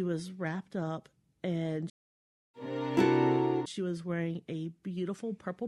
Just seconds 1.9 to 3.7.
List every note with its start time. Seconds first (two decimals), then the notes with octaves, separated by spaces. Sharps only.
2.61 C3 D4 A#4
2.97 E4 F#4 A4